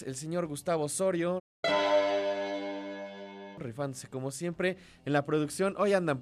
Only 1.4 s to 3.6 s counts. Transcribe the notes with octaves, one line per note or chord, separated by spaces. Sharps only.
G2 E5